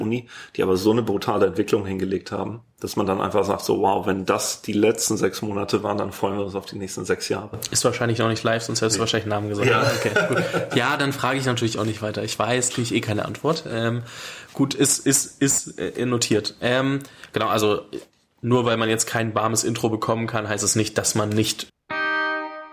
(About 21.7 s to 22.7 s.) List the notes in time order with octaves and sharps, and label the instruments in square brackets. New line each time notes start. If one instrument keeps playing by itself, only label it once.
[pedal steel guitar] D#4 [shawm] G4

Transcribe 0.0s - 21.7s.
Uni, die aber so eine brutale Entwicklung hingelegt haben, dass man dann einfach sagt, so wow, wenn das die letzten sechs Monate waren, dann freuen wir uns auf die nächsten sechs Jahre. Ist wahrscheinlich noch nicht live, sonst hättest du wahrscheinlich einen Namen gesagt. Ja. Okay, gut. ja, dann frage ich natürlich auch nicht weiter. Ich weiß, kriege ich eh keine Antwort. Ähm, gut, ist, ist, ist äh, notiert. Ähm, genau, also nur weil man jetzt kein warmes Intro bekommen kann, heißt es nicht, dass man nicht